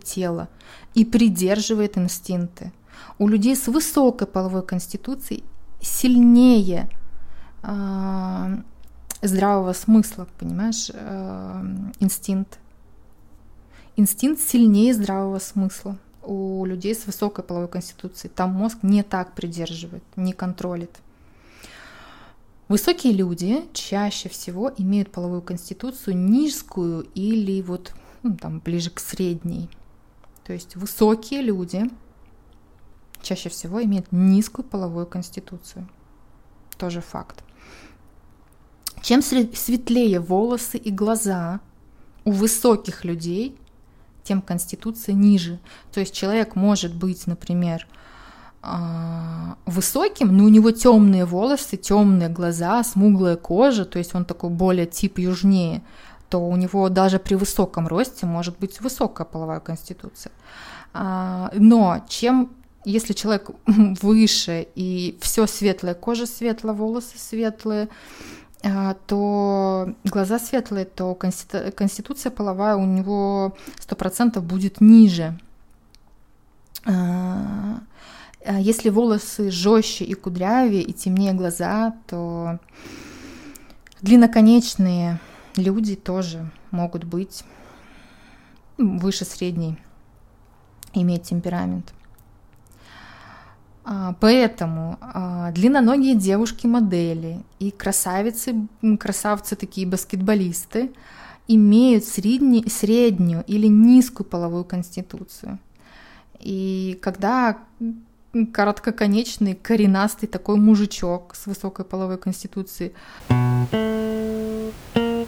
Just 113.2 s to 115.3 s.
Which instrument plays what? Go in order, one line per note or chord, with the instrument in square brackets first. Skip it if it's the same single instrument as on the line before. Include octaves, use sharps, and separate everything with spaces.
[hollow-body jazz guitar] B2
A3
A#3